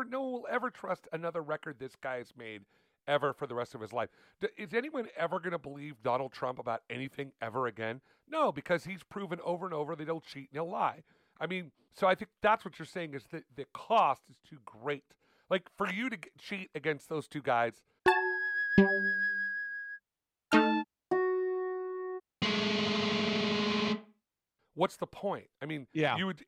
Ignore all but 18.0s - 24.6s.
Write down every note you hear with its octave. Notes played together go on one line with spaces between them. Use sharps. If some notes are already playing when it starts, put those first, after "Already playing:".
F#4 A5 G#6
G3
A3 D#4 A5 F6
F#4
G#3 A3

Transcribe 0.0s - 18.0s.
No one will ever trust another record this guy has made ever for the rest of his life. D- Is anyone ever going to believe Donald Trump about anything ever again? No, because he's proven over and over that he'll cheat and he'll lie. I mean, so I think that's what you're saying is that the cost is too great. Like for you to get, cheat against those two guys,